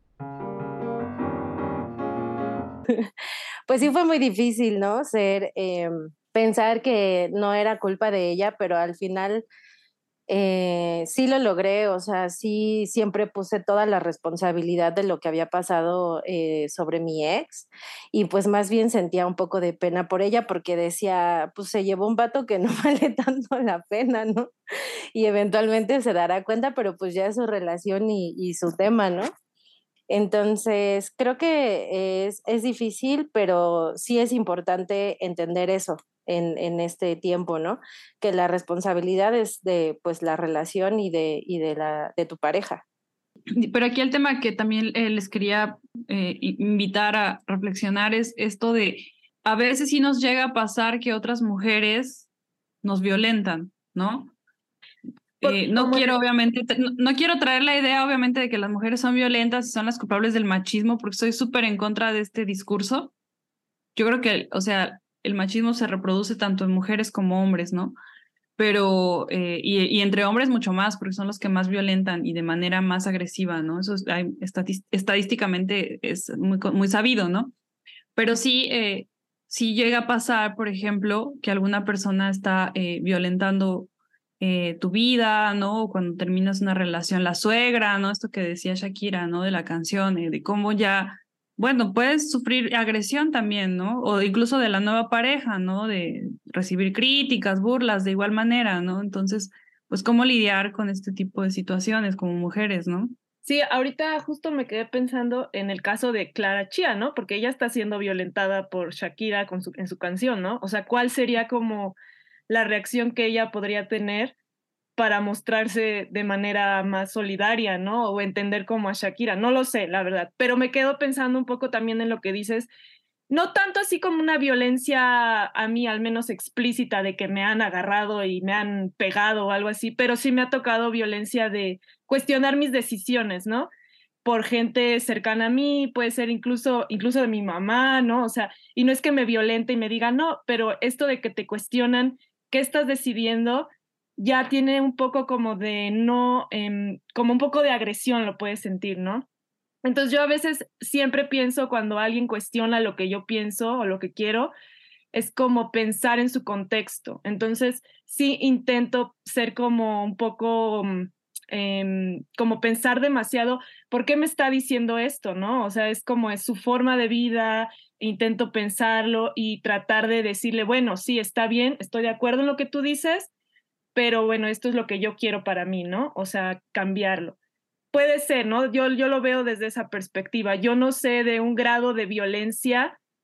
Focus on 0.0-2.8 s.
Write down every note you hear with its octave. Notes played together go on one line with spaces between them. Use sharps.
C#3
G3 A#3
C#3
G3 A#3
G1
F2 D#3 G3 C#4
G1
F2 D#3 G3 C#4
A#2
G#3 C#4 F4
A#2
G#3 C#4 F4
F1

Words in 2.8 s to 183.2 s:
pues sí fue muy difícil, ¿no? Ser, em, pensar que no era culpa de ella, pero al final eh, sí lo logré, o sea, sí siempre puse toda la responsabilidad de lo que había pasado eh, sobre mi ex y pues más bien sentía un poco de pena por ella porque decía, pues se llevó un vato que no vale tanto la pena, ¿no? Y eventualmente se dará cuenta, pero pues ya es su relación y, su tema, ¿no? Entonces, creo que es difícil, pero sí es importante entender eso, en, este tiempo, ¿no? Que la responsabilidad es de pues la relación y de, y de, la, de tu pareja. Pero aquí el tema que también eh, les quería eh, invitar a reflexionar es esto de, a veces sí nos llega a pasar que otras mujeres nos violentan, ¿no? Eh, no quiero, obviamente, no, quiero traer la idea, obviamente, de que las mujeres son violentas y son las culpables del machismo, porque estoy súper en contra de este discurso. yo creo que, o sea, el machismo se reproduce tanto en mujeres como hombres, ¿no? Pero, eh, y, entre hombres mucho más, porque son los que más violentan y de manera más agresiva, ¿no? Eso es, estadísticamente es muy, sabido, ¿no? Pero sí, eh, sí llega a pasar, por ejemplo, que alguna persona está eh, violentando tu vida, ¿no? O cuando terminas una relación, la suegra, ¿no? Esto que decía Shakira, ¿no? De la canción, de cómo ya bueno, puedes sufrir agresión también, ¿no? O incluso de la nueva pareja, ¿no? De recibir críticas, burlas de igual manera, ¿no? Entonces, pues cómo lidiar con este tipo de situaciones como mujeres, ¿no? Sí, ahorita justo me quedé pensando en el caso de Clara Chía, ¿no? Porque ella está siendo violentada por Shakira en su canción, ¿no? O sea, ¿cuál sería como la reacción que ella podría tener para mostrarse de manera más solidaria, ¿no? O entender como a Shakira, no lo sé, la verdad, pero me quedo pensando un poco también en lo que dices, no tanto así como una violencia a mí al menos explícita de que me han agarrado y me han pegado o algo así, pero sí me ha tocado violencia de cuestionar mis decisiones, ¿no? por gente cercana a mí, puede ser incluso, incluso de mi mamá, ¿no? O sea, y no es que me violente y me diga, no, pero esto de que te cuestionan qué estás decidiendo, ya tiene un poco como de no, em, como un poco de agresión lo puedes sentir, ¿no? Entonces yo a veces siempre pienso cuando alguien cuestiona lo que yo pienso o lo que quiero, es como pensar en su contexto. Entonces sí intento ser como un poco, em, como pensar demasiado, ¿por qué me está diciendo esto? ¿No? O sea, es como es su forma de vida, intento pensarlo y tratar de decirle, bueno, sí, está bien, estoy de acuerdo en lo que tú dices, pero bueno, esto es lo que yo quiero para mí, ¿no? O sea, cambiarlo. Puede ser, ¿no? Yo, yo lo veo desde esa perspectiva. Yo no sé de un grado de violencia